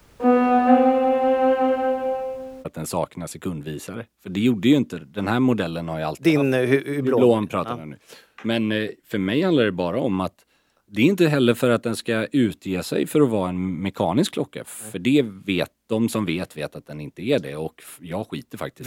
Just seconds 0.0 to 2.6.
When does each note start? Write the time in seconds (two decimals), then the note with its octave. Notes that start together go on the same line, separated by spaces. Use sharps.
0.22 B3
0.67 C4